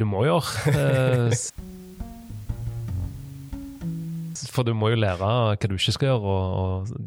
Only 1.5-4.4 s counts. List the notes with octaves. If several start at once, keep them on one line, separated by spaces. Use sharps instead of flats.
F#3
A#3
G#2
A#2
A#2
F1
C#3
C#4
E3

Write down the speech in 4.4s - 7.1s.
for du må jo lære hva du ikke skal gjøre, og, og